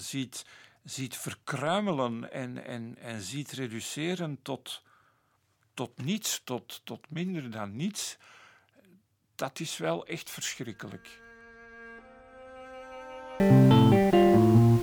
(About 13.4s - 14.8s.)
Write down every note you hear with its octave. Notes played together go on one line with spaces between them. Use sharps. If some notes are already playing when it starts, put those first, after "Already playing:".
Already playing: G3 A4
C3
A2 A4
G3 G4
G3 F4
A2
A#2